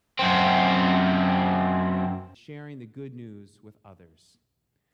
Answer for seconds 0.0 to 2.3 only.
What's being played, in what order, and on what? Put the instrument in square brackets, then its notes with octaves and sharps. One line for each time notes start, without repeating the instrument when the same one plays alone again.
[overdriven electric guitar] F#2 C4